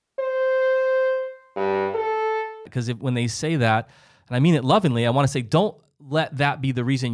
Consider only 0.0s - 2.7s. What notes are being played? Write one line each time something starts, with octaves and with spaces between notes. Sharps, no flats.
C5
G2
A4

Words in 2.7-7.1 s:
Because when they say that, and I mean it lovingly, I want to say don't let that be the reason